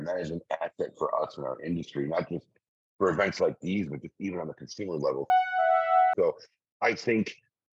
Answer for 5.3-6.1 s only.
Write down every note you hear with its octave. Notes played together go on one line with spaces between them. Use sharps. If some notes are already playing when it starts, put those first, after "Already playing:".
Already playing: F#5
E5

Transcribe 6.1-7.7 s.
So I think